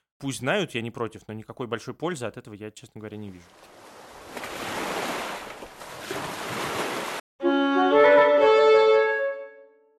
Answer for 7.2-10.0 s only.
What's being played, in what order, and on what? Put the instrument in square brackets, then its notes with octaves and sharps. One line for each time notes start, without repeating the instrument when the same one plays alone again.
[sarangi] C#4 [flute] F4
[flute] F#4
[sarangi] D4 [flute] A4
[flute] B4
A4
[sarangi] A4 [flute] C#5
[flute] D5
C#5
C#5